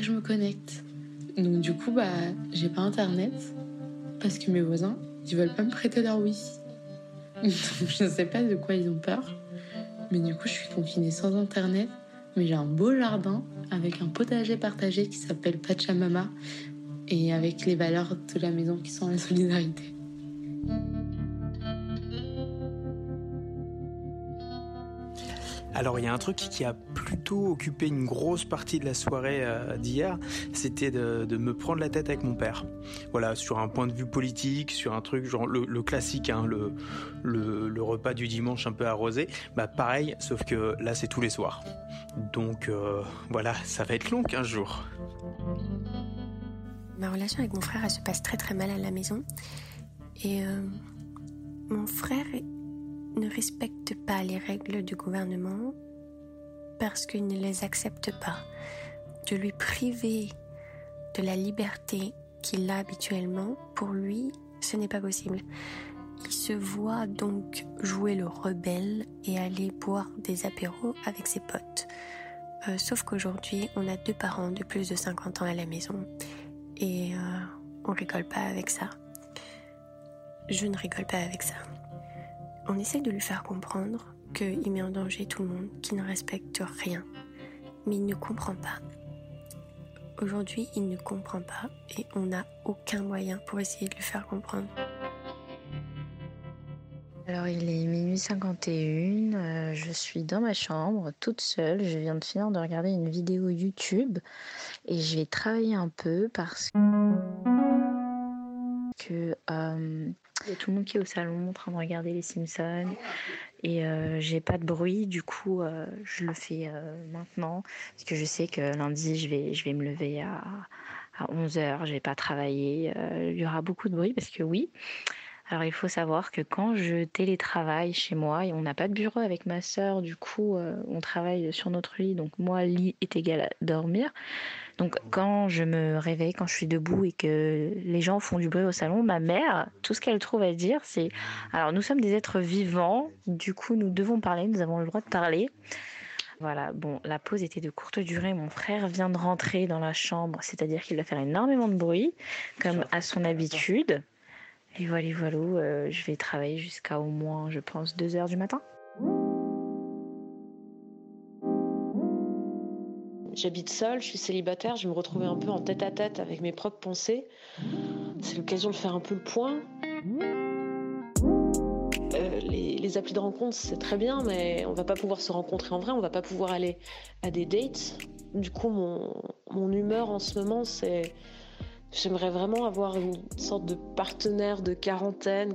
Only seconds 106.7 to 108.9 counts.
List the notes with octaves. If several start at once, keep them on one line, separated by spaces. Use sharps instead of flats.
G#3
G#3
F#3
B3
C#4
B3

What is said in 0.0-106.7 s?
je me connecte. Donc du coup, bah, j'ai pas internet parce que mes voisins, ils veulent pas me prêter leur wifi. Je sais pas de quoi ils ont peur. Mais du coup, je suis confinée sans internet. Mais j'ai un beau jardin avec un potager partagé qui s'appelle Pachamama et avec les valeurs de la maison qui sont la solidarité. Alors il y a un truc qui a plutôt occupé une grosse partie de la soirée euh, d'hier, c'était de, me prendre la tête avec mon père. Voilà, sur un point de vue politique, sur un truc genre le, classique, hein, le, le, repas du dimanche un peu arrosé. Bah pareil, sauf que là c'est tous les soirs. Donc euh, voilà, ça va être long 15 jours. Ma relation avec mon frère, elle se passe très très mal à la maison. Et euh, mon frère ne respecte pas les règles du gouvernement parce qu'il ne les accepte pas. De lui priver de la liberté qu'il a habituellement, pour lui, ce n'est pas possible. Il se voit donc jouer le rebelle et aller boire des apéros avec ses potes. Euh, sauf qu'aujourd'hui, on a deux parents de plus de 50 ans à la maison et euh, on rigole pas avec ça. Je ne rigole pas avec ça. On essaie de lui faire comprendre qu'il met en danger tout le monde, qu'il ne respecte rien. Mais il ne comprend pas. Aujourd'hui, il ne comprend pas et on n'a aucun moyen pour essayer de lui faire comprendre. Alors il est minuit 51, euh, je suis dans ma chambre toute seule, je viens de finir de regarder une vidéo YouTube et je vais travailler un peu parce